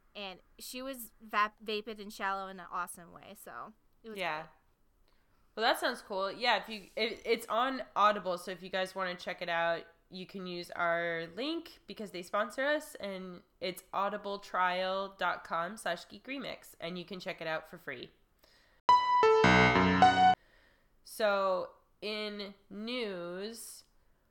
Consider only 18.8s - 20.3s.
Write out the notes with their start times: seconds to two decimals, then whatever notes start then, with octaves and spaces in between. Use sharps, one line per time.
18.89 B5
19.23 A4
19.44 B1
19.75 F#2
20.02 F#5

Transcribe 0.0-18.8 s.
And she was vap- vapid and shallow in an awesome way, so it was yeah. Well, that sounds cool. Yeah, if you it, it's on Audible, so if you guys want to check it out, you can use our link because they sponsor us, and it's audibletrial.com slash geek remix, and you can check it out for free.